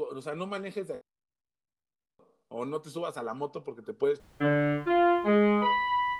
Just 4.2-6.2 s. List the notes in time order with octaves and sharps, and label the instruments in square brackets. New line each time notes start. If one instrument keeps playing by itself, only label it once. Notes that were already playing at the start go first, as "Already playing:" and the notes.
[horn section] D3
F4
G#3
B5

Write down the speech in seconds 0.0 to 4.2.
o sea, no manejes de- o no te subas a la moto porque te puedes